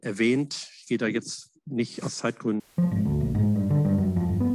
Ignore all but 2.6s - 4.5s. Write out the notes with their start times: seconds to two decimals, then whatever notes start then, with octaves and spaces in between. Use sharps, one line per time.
2.78 F3
2.91 G#1
3.05 D2
3.20 A#1
3.35 G#2
3.56 G2
3.70 D3
3.85 G2
3.98 F#2
4.16 F2
4.29 G1
4.40 B3